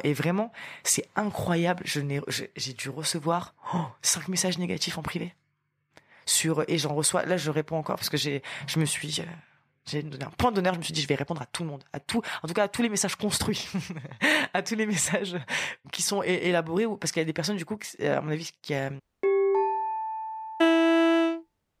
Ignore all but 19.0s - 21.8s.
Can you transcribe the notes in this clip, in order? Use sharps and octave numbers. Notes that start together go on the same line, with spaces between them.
G4
A5
E4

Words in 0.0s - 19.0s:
Et vraiment c'est incroyable. Je n'ai j'ai dû recevoir oh, cinq messages négatifs en privé. Sur et j'en reçois là je réponds encore parce que j'ai je me suis euh, j'ai donné un point d'honneur, je me suis dit je vais répondre à tout le monde, à tout, en tout cas à tous les messages construits, à tous les messages qui sont élaborés, parce qu'il y a des personnes du coup, à mon avis, euh,